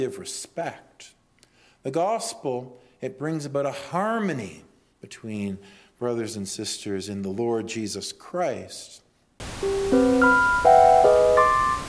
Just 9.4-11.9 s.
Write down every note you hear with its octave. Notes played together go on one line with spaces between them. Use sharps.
G4
C4 B4
B5 F6
B4 E5 F#5 G5
G#4 B4 D#5
C6 D6 A6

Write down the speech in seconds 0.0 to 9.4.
of respect. The gospel, it brings about a harmony between brothers and sisters in the Lord Jesus Christ,